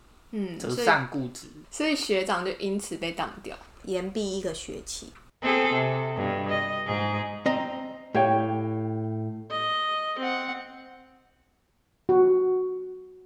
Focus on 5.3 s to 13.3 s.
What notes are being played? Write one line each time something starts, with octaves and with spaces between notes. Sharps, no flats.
C4 G#4 A4
C3
G2 B2
D#5
G#2 G#4
C4 D#5 A#5
A2 G4 C#5 G5
D#5
C4 F#5
F#4